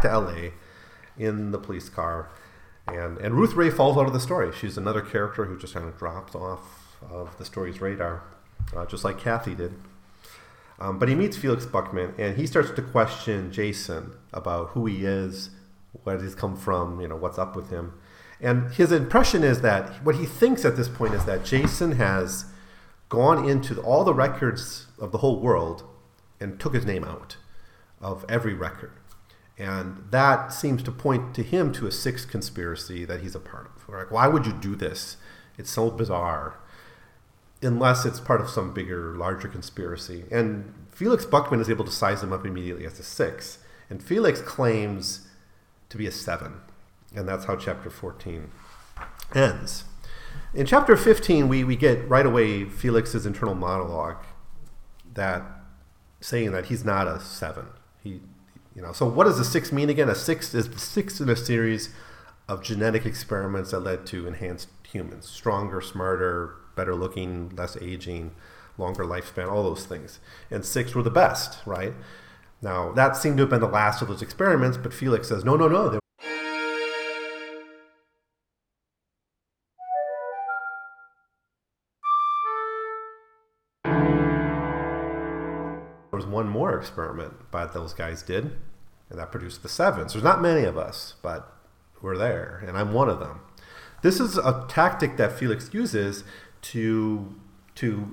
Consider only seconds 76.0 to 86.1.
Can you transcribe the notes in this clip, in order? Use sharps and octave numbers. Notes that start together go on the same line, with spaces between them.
D#4 A#4 F6 G#6 D7
F#5
D5
B4
G5
F6
D6
A4
C#2 D3 E3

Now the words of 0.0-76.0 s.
to LA in the police car. And, and Ruth Rae falls out of the story. She's another character who just kind of drops off of the story's radar, uh, just like Kathy did. Um, but he meets Felix Buckman and he starts to question Jason about who he is, where he's come from, you know, what's up with him. And his impression is that what he thinks at this point is that Jason has gone into all the records of the whole world and took his name out of every record. And that seems to point to him to a sixth conspiracy that he's a part of. We're like, why would you do this? It's so bizarre. Unless it's part of some bigger, larger conspiracy. And Felix Buckman is able to size him up immediately as a six. And Felix claims to be a seven. And that's how chapter 14 ends. In chapter 15, we, we get right away Felix's internal monologue that saying that he's not a seven. He you know, so what does a six mean again? A six is the sixth in a series of genetic experiments that led to enhanced humans, stronger, smarter, better looking, less aging, longer lifespan, all those things. And six were the best, right? Now, that seemed to have been the last of those experiments, but Felix says, no, no, no, there